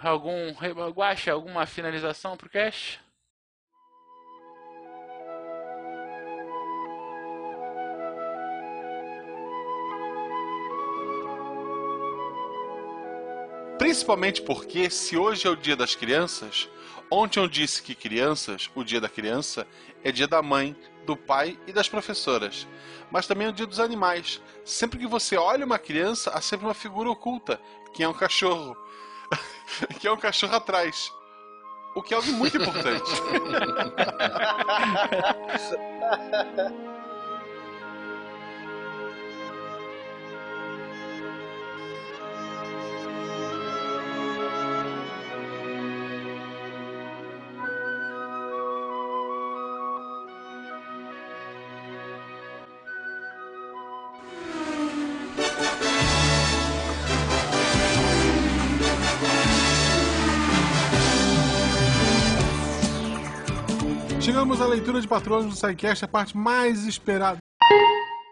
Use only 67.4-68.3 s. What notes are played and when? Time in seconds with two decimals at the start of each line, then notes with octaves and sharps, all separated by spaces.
67.62 A#5
67.71 G#4
67.79 A#5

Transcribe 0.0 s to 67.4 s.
Algum Guaxa, alguma finalização pro cast? Principalmente porque, se hoje é o dia das crianças, ontem eu disse que crianças, o dia da criança, é dia da mãe, do pai e das professoras. Mas também é o dia dos animais. Sempre que você olha uma criança, há sempre uma figura oculta, que é um cachorro. que é um cachorro atrás. O que é algo muito importante. Chegamos à leitura de patronos do SciCast, a parte mais esperada.